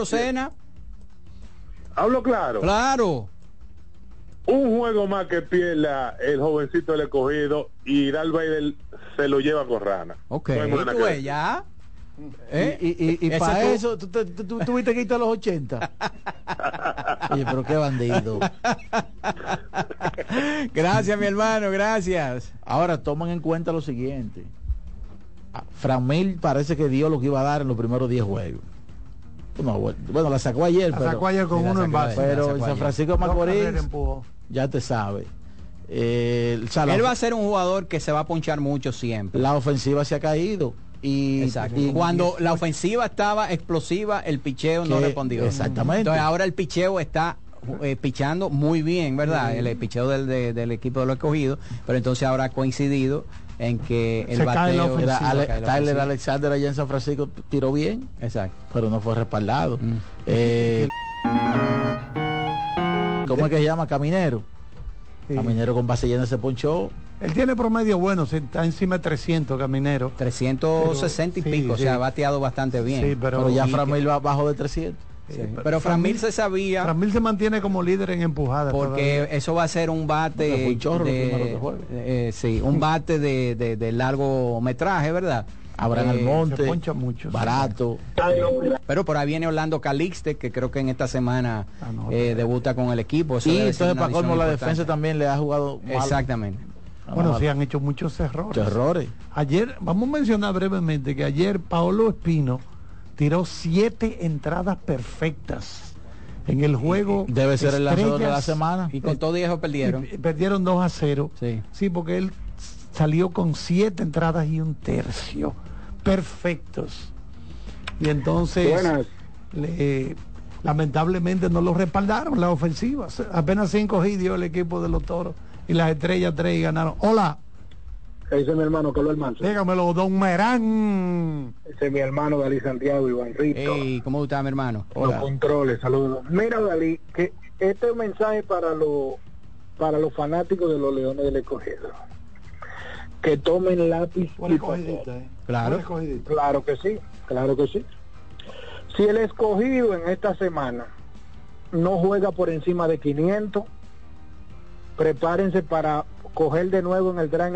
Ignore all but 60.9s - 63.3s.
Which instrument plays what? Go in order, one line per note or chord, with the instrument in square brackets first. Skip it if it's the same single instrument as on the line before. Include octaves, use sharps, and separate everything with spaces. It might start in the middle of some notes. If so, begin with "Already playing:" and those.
Already playing: [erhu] A#5
[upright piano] A#2 [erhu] G#5
[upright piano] A#2
B2
[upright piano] C#3 [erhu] D#5
[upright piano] D#3 [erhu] F#5
[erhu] G#5
[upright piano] F3 [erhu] F#5
[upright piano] G#3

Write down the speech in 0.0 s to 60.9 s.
Cena. Hablo claro. Claro. Un juego más que pierda el jovencito del escogido y Dalbaider se lo lleva con rana. Ok. No hay más nada ¿Tú que ves, decir. ya? ¿Eh? Y, y, y Ese para eso, ¿tú, te- tú- tú tuviste que irte a los 80. Oye, pero qué bandido. Gracias, mi hermano, gracias. Ahora tomen en cuenta lo siguiente. Framil parece que dio lo que iba a dar en los primeros 10 juegos. No, bueno, la sacó ayer, La pero, sacó ayer con uno en base. Pero San. Francisco Macorís, ya te sabe. Eh, o sea, la- Él va a ser un jugador que se va a ponchar mucho siempre. la ofensiva se ha caído. Y, Cuando la ofensiva estaba explosiva, el picheo no respondió. exactamente. Entonces ahora el picheo está eh, pichando muy bien, ¿verdad? El, picheo del, de- del equipo de los escogidos, pero entonces ahora ha coincidido en que el se la bateo Ale- la Tyler. Alexander allá en San Francisco tiró bien, Exacto. pero no fue respaldado. Mm. Eh,